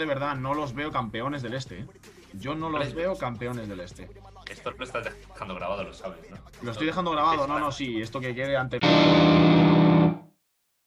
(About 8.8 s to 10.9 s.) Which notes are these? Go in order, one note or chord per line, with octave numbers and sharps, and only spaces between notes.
E3 G3 D4 D#4 F4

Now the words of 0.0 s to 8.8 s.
de verdad no los veo campeones del este. ¿eh? Yo no los veo campeones del este. Esto lo estás dejando grabado, lo sabes, ¿no? Lo estoy dejando grabado, no, no, sí. Esto que quede ante